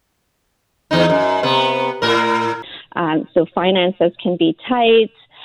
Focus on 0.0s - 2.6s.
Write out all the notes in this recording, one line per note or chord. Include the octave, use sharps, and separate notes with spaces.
E2 D#4
F#2
C3 B3
A2 A#4